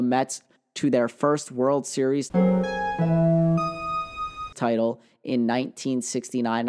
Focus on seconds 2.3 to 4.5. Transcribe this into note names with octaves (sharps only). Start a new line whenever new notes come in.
F#3 C4 G#4 A#4
G#5
E3 B4 E5
D#6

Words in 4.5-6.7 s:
title in 1969.